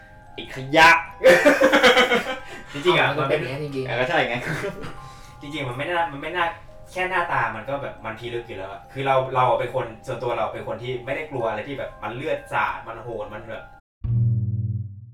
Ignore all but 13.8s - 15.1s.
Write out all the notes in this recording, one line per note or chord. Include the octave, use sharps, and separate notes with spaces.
G2 A#2